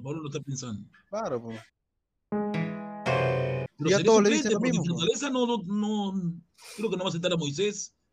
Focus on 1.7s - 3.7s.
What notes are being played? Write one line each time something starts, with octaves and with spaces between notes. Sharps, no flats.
G#3
E3
B1 F#2 C3 A#3 F#4 C5